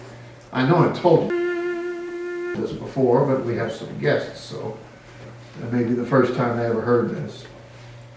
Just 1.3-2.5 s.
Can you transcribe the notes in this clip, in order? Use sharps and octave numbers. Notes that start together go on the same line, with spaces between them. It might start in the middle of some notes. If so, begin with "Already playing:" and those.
Already playing: F4
F4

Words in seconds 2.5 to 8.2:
you this before, but we have some guests, so it may be the first time they ever heard this.